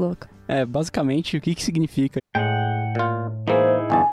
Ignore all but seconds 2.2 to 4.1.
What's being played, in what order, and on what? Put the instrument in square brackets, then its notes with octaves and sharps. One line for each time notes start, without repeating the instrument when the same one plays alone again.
[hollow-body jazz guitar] A2 [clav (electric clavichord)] G#3 [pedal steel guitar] F#5 G5
[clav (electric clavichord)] A#2 F4
[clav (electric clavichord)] E3 G#3 A#3 [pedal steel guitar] D#4 E4 G#4 [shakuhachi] C5
[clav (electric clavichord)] G1 E2 A5 [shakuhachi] G#5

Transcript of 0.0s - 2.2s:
louco. É, basicamente, o que, que significa